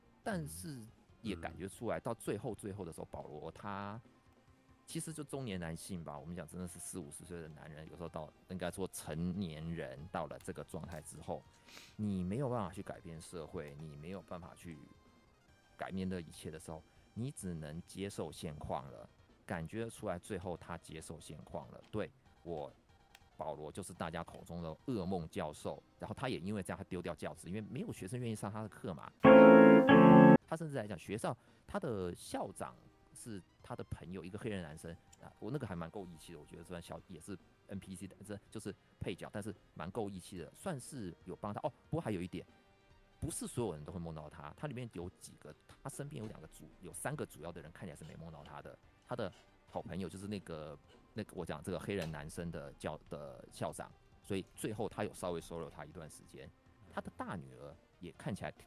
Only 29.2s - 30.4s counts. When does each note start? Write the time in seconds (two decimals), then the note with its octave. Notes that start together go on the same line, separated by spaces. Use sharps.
29.24 E3 A3 C4 C#4 F4 A#4
29.89 D3 F3 A3 C4 C#4
30.10 C4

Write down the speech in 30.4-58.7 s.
他甚至来讲，学校他的校长是他的朋友，一个黑人男生啊，我那个还蛮够义气的。我觉得这小也是 NPC 的，这就是配角，但是蛮够义气的，算是有帮他哦。不过还有一点，不是所有人都会梦到他，他里面有几个，他身边有两个主，有三个主要的人看起来是没梦到他的。他的好朋友就是那个那个我讲这个黑人男生的教的校长。所以最后他有稍微收留他一段时间，他的大女儿也看起来